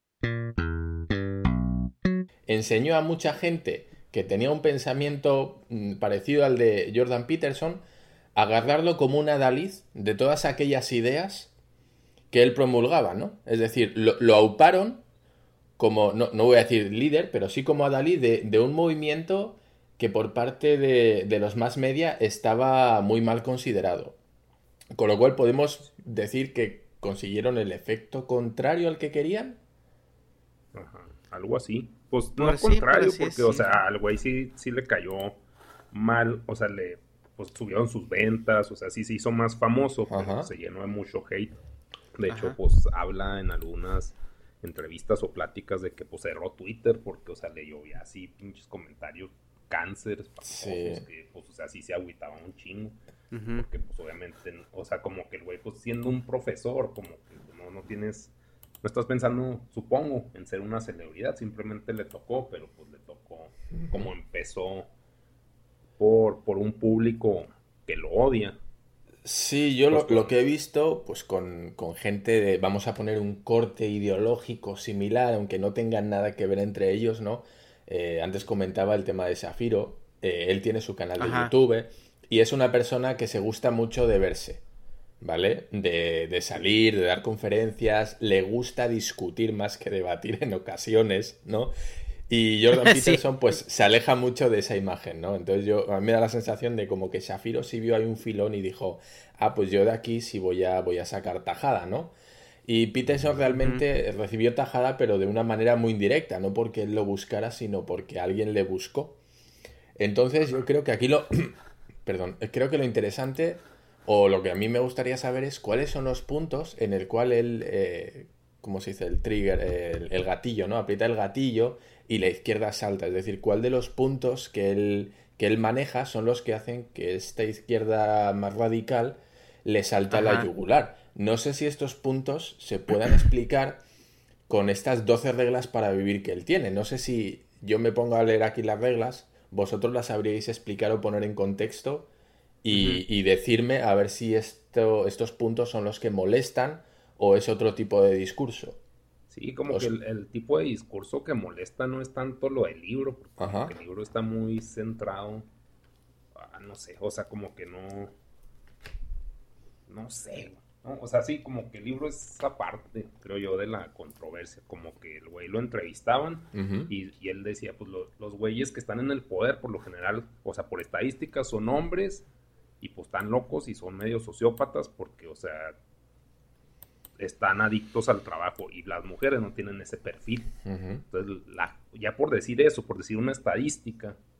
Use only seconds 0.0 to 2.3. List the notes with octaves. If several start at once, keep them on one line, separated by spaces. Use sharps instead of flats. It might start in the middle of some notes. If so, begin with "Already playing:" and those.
A#2
E2
G2
B1
F#3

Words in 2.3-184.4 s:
enseñó a mucha gente que tenía un pensamiento mm, parecido al de Jordan Peterson, agarrarlo como una daliz de todas aquellas ideas que él promulgaba, ¿no? Es decir, lo, auparon como, no, voy a decir líder, pero sí como adalid de, de un movimiento que por parte de, de, los más media estaba muy mal considerado. Con lo cual podemos decir que consiguieron el efecto contrario al que querían. Ajá, algo así. Pues no al contrario, porque, o sea, al güey sí, sí le cayó mal, o sea, le pues, subieron sus ventas, o sea, sí se hizo más famoso, pero se llenó de mucho hate. De hecho, pues habla en algunas entrevistas o pláticas de que pues cerró Twitter porque, o sea, le llovía así pinches comentarios cánceres, que pues, o sea, sí se agüitaba un chingo. Porque, pues, obviamente, o sea, como que el güey, pues, siendo un profesor, como que no, no tienes no estás pensando, supongo, en ser una celebridad, simplemente le tocó, pero pues le tocó como empezó por, por un público que lo odia. Sí, yo lo, pues, que he visto, pues con, gente de, vamos a poner un corte ideológico similar, aunque no tengan nada que ver entre ellos, ¿no? Eh, antes comentaba el tema de Safiro, eh, él tiene su canal de YouTube y es una persona que se gusta mucho de verse. ¿vale? De, de, salir, de dar conferencias, le gusta discutir más que debatir en ocasiones, ¿no? Y Jordan Peterson, pues, se aleja mucho de esa imagen, ¿no? Entonces yo, a mí me da la sensación de como que Shafiro sí vio ahí un filón y dijo, ah, pues yo de aquí sí voy a, voy a sacar tajada, ¿no? Y Peterson realmente recibió tajada, pero de una manera muy indirecta, no porque él lo buscara, sino porque alguien le buscó. Entonces yo creo que aquí lo... perdón, creo que lo interesante o lo que a mí me gustaría saber es cuáles son los puntos en el cual él, eh, ¿cómo se dice? El trigger, el, gatillo, ¿no? Aprieta el gatillo y la izquierda salta. Es decir, cuál de los puntos que él, que él maneja son los que hacen que esta izquierda más radical le salta a la yugular. No sé si estos puntos se puedan explicar con estas 12 reglas para vivir que él tiene. No sé si yo me pongo a leer aquí las reglas, vosotros las sabríais explicar o poner en contexto y, decirme a ver si esto, estos puntos son los que molestan o es otro tipo de discurso. Sí, como que el, tipo de discurso que molesta no es tanto lo del libro, porque el libro está muy centrado, ah, no sé, o sea, como que no, no sé, o sea, sí, como que el libro es aparte, creo yo, de la controversia, como que el güey lo entrevistaban y, él decía, pues los güeyes que están en el poder, por lo general, o sea, por estadísticas son hombres y pues están locos y son medio sociópatas porque, o sea, están adictos al trabajo y las mujeres no tienen ese perfil. Entonces, la, ya por decir eso, por decir una estadística,